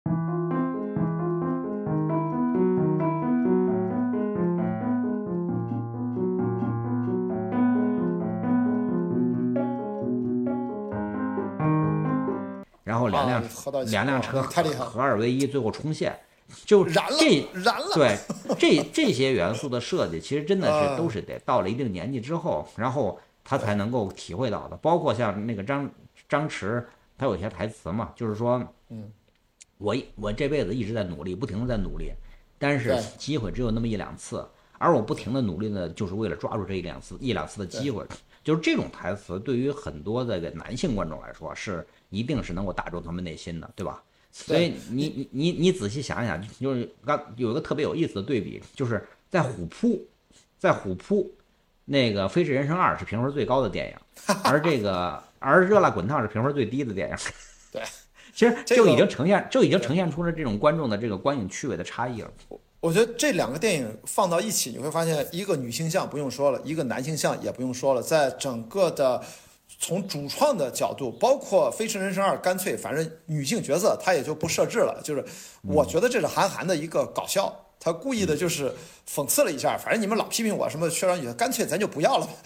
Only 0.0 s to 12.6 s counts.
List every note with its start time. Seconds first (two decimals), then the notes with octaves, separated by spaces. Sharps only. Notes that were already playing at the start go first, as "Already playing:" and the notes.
0.06 E3
0.28 F4
0.51 C4
0.74 G#3
0.96 E3
1.19 F4
1.42 C4
1.64 G#3
1.86 D#3
2.09 E4
2.32 B3
2.55 F#3
2.77 D#3
3.00 E4
3.22 B3
3.45 F#3
3.67 A2
3.90 B3
4.13 G#3
4.35 F3
4.58 A2
4.81 B3
5.03 G#3
5.26 F3
5.49 A#2
5.71 A#2
5.94 B3
6.16 F#3
6.39 A#2
6.62 A#2
6.84 B3
7.07 F#3
7.30 A2
7.52 B3
7.75 G#3
7.97 F3
8.20 A2
8.43 B3
8.66 G#3
8.88 F3
9.10 B2
9.33 B2
9.56 C#4
9.79 G#3
10.01 B2
10.24 B2
10.47 C#4
10.69 G#3
10.92 G#2
11.14 C4
11.37 G3
11.60 D#3
11.82 G#2
12.05 C4
12.28 G3